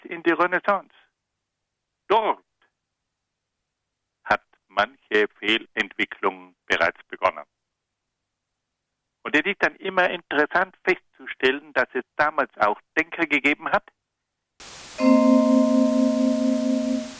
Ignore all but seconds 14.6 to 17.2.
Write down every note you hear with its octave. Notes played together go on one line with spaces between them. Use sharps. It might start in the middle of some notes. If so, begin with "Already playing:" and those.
A#3 C4 C5 D#5